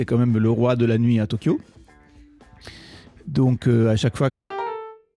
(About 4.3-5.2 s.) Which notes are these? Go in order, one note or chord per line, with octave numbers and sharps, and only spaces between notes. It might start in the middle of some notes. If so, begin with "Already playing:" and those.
G4
A#4
A4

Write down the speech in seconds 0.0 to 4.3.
quand même le roi de la nuit à Tokyo. Donc, euh, à chaque fois